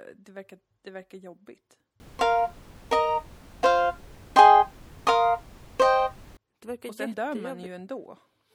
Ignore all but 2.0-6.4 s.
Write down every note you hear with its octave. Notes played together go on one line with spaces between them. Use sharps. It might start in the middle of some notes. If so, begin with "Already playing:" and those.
A#4 F5 C6
A#4 D#5 A#5
F4 C5 F5
G#4 D#5 G5 C6
A#4 F5 C6 D#6
C5 D#5 G5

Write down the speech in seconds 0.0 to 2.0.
det verkar, det verkar jobbigt.